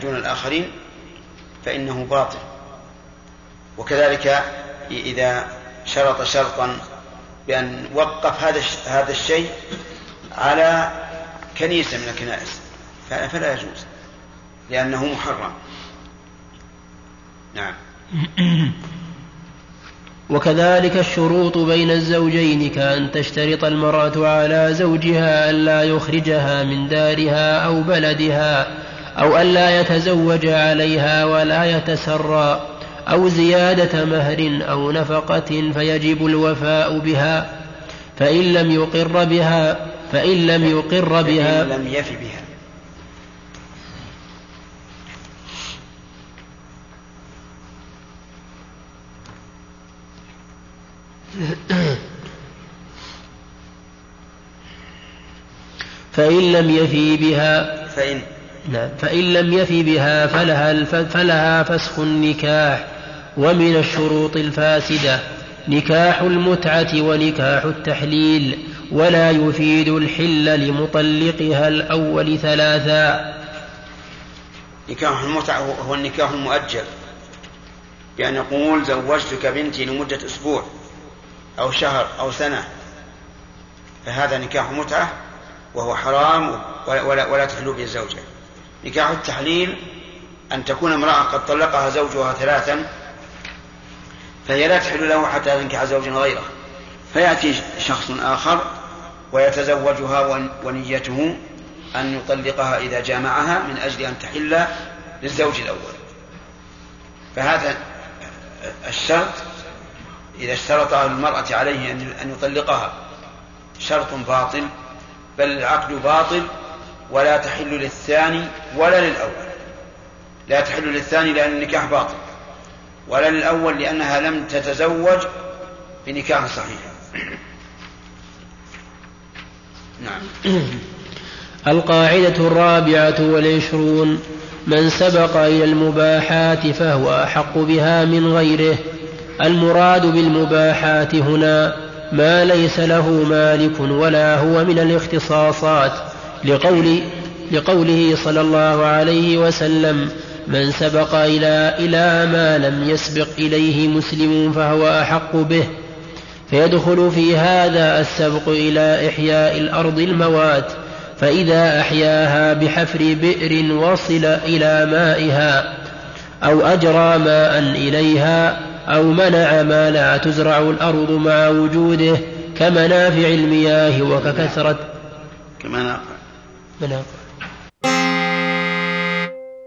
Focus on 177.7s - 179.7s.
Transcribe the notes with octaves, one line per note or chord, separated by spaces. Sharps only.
F3 C4 G#4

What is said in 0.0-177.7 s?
دون الآخرين فإنه باطل. وكذلك إذا شرط شرطا بأن وقف هذا هذا الشيء على كنيسة من الكنائس. فلا يجوز لأنه محرم. نعم. وكذلك الشروط بين الزوجين كأن تشترط المرأة على زوجها ألا يخرجها من دارها أو بلدها أو ألا يتزوج عليها ولا يتسرى. أو زيادة مهر أو نفقة فيجب الوفاء بها فإن لم يقر بها فإن لم يقر بها. فإن لم يف بها. فإن لم يفي بها. فإن. نعم فإن لم يفي بها فلها, فلها فسخ النكاح. ومن الشروط الفاسدة نكاح المتعة ونكاح التحليل ولا يفيد الحل لمطلقها الأول ثلاثا. نكاح المتعة هو النكاح المؤجل بأن يقول زوجتك بنتي لمدة أسبوع أو شهر أو سنة فهذا نكاح متعة وهو حرام ولا, ولا تحلو به الزوجة نكاح التحليل أن تكون امرأة قد طلقها زوجها ثلاثا فهي لا تحل له حتى تنكح زوجا غيره. فيأتي شخص آخر ويتزوجها ونيته أن يطلقها إذا جامعها من أجل أن تحل للزوج الأول. فهذا الشرط إذا اشترط المرأة عليه أن يطلقها شرط باطل بل العقد باطل ولا تحل للثاني ولا للأول. لا تحل للثاني لأن النكاح باطل. ولا للأول لأنها لم تتزوج بنكاح صحيح. نعم. القاعدة الرابعة والعشرون من سبق إلى المباحات فهو أحق بها من غيره. المراد بالمباحات هنا ما ليس له مالك ولا هو من الاختصاصات لقول لقوله صلى الله عليه وسلم من سبق إلى إلى ما لم يسبق إليه مسلم فهو أحق به فيدخل في هذا السبق إلى إحياء الأرض الموات فإذا أحياها بحفر بئر وصل إلى مائها أو أجرى ماء إليها أو منع ما لا تزرع الأرض مع وجوده كمنافع المياه وككثرة كمنافع. منافع.